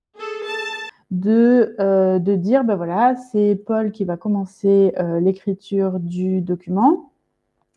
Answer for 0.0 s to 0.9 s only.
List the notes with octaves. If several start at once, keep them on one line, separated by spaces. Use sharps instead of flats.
G#4 A4
A5